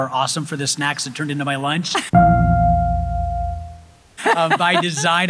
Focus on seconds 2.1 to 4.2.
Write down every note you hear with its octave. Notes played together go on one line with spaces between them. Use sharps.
A#1 E2 F5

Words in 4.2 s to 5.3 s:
Um, by design,